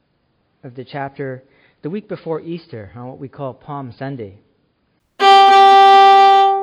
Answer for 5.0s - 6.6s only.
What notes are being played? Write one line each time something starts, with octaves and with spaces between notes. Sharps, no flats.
G4
G4